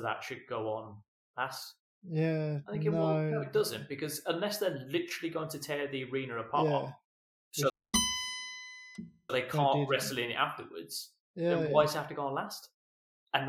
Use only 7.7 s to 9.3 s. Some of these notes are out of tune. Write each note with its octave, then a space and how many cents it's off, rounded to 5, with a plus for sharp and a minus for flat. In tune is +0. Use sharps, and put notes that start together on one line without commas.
B5 +35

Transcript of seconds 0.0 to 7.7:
that should go on last." Yeah, I think it no, will. No, it doesn't because unless they're literally going to tear the arena apart, Yeah. so